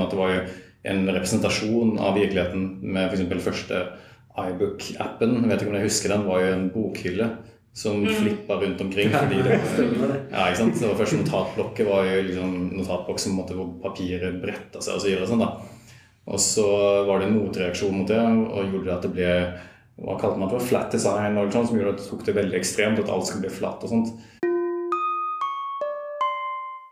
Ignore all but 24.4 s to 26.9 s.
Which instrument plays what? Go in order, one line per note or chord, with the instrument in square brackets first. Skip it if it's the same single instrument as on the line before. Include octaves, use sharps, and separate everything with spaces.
[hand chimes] F4
D#6
C#6
D5
C6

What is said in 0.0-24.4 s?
At det var jo en representasjon av virkeligheten med f.eks. første iBook-appen. Jeg vet ikke om jeg husker den, var jo en bokhylle som Mm. flippa rundt omkring. fordi det var ja, ikke sant? Det var Først notatblokket var jo liksom notatblokk som måtte hvor papiret bretta seg og så og Sånn, da. Og så var det en motreaksjon mot det, og gjorde at det ble hva kalte man det for, flat design, og sånt, som gjorde at det tok det veldig ekstremt, at alt skulle bli flatt og sånt.